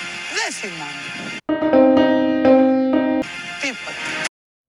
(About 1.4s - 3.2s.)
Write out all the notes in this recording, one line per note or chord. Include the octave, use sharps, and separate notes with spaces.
D#4
D#4
C4
D#4
C4
D#4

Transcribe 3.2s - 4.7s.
Τίποτα.